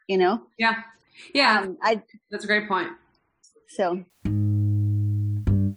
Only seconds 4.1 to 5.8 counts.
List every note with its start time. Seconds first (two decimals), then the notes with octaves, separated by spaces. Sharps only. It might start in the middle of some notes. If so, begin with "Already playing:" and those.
4.25 G#2
5.47 G2